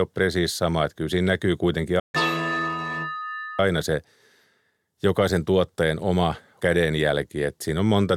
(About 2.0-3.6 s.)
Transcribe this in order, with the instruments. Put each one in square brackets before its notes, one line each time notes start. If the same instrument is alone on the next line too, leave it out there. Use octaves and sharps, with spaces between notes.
[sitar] D#2 E4 A4 [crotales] D#6 A6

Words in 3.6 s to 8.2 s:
aina se jokaisen tuotteen oma kädenjälki. Että siinä on monta